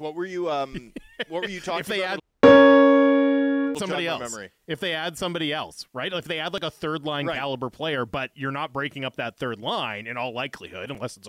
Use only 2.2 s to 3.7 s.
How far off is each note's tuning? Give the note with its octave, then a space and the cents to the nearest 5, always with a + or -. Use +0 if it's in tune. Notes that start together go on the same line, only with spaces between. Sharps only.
C#4 +0 A#4 +0 C#5 +0